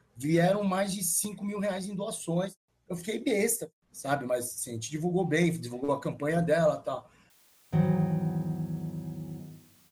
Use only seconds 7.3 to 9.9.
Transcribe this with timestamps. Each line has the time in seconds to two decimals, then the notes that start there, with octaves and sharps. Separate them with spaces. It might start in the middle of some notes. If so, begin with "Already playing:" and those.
7.72 E2 G#2 D#3 E3 F#3